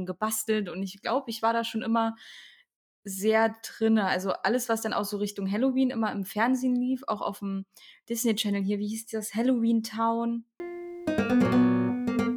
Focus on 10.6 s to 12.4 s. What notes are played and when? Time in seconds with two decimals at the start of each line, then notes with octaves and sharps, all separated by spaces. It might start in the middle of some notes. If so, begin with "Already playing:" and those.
Already playing: F4
11.07 D#4
11.18 A#3
11.29 B3
11.40 A#2 F#3 A#3
11.52 B3
12.07 A#3
12.19 A#3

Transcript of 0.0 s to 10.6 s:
und gebastelt und ich glaube, ich war da schon immer sehr drinne. Also alles, was dann auch so Richtung Halloween immer im Fernsehen lief, auch auf dem Disney Channel hier, wie hieß das? Halloween Town.